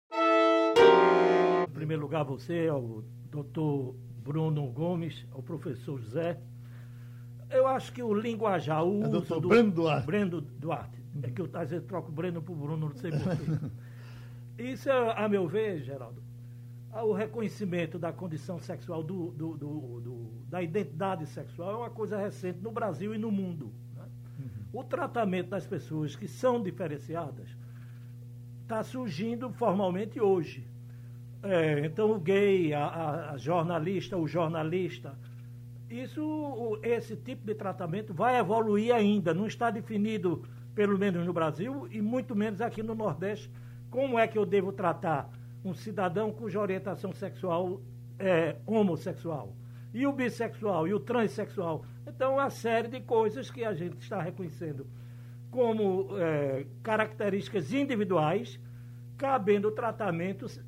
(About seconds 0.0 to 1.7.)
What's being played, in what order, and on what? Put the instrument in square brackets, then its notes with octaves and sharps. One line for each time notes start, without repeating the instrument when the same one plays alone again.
[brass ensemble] E4 A4 [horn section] E5
[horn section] F#2 F3 [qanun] C4 G4 D5 [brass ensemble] D#4 F4 [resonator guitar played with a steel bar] A#4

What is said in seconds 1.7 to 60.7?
em primeiro lugar, você, ao doutor Bruno Gomes, ao professor José. Eu acho que o linguajar, o é uso doutor do... Breno Duarte. Breno Duarte. É que eu às vezes troco o Breno por Bruno, não sei porquê. Isso, a meu ver, Geraldo, o reconhecimento da condição sexual, do, do, do, do, da identidade sexual, é uma coisa recente no Brasil e no mundo. Né? Uhum. O tratamento das pessoas que são diferenciadas está surgindo formalmente hoje. É, então, o gay, a, a, jornalista, o jornalista, isso, esse tipo de tratamento vai evoluir ainda, não está definido, pelo menos no Brasil, e muito menos aqui no Nordeste, como é que eu devo tratar um cidadão cuja orientação sexual é homossexual. E o bissexual e o transexual. Então, uma série de coisas que a gente está reconhecendo como é, características individuais, cabendo o tratamento